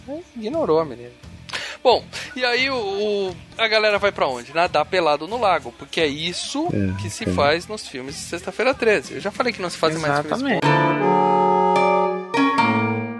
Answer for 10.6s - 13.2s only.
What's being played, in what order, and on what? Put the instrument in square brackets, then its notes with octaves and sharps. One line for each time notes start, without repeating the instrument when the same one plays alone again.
[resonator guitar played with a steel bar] D3 A#3 A4 [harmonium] F3 E4 B4
[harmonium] F#3 G#4
[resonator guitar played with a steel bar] D5
C#4 A#4
[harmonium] A2 [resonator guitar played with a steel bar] A#3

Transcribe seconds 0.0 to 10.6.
Aí Ignorou a menina. Bom, e aí o, o- a galera vai pra onde? Nadar pelado no lago, porque é isso É, que se é. faz nos filmes de Sexta-feira 13. Eu já falei que não se fazem mais filmes Exatamente.